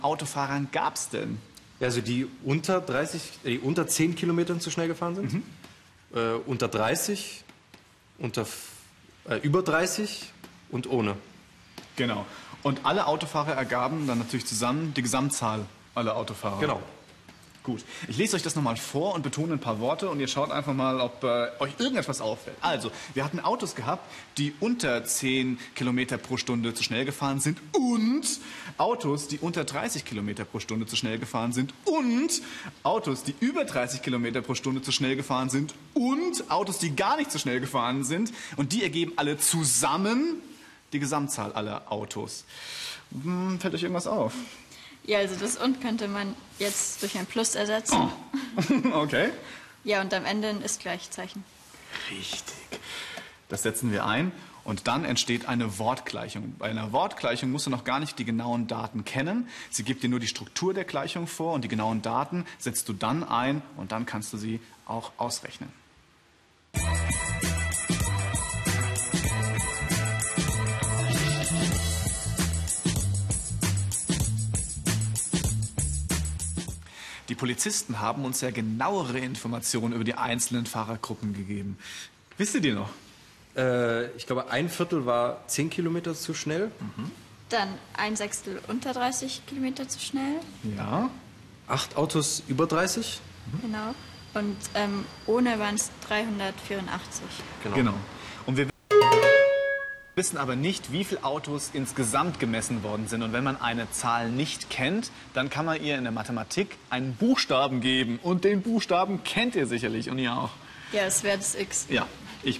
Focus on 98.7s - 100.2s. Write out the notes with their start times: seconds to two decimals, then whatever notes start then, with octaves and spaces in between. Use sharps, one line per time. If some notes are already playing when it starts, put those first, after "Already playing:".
98.91 G#4
99.01 A#5
99.12 A4
99.23 C#5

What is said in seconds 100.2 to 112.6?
wissen aber nicht, wie viele Autos insgesamt gemessen worden sind. Und wenn man eine Zahl nicht kennt, dann kann man ihr in der Mathematik einen Buchstaben geben. Und den Buchstaben kennt ihr sicherlich und ihr auch. Ja, es wäre das X. Ja, ich